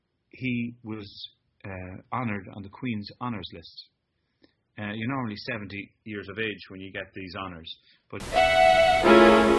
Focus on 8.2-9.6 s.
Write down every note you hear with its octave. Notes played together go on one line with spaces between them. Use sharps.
E5 F#5
A3 C#4 E4 F4 G#4 A#4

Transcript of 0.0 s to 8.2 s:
he was uh, honoured on the Queen's honours list. Uh, you're normally 70 years of age when you get these honours, but